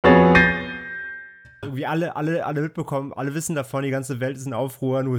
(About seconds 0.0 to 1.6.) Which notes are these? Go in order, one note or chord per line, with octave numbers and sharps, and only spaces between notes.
F2 B3 F#4 G#4 C#5 A6
G6 A6 A#6 C7 D#7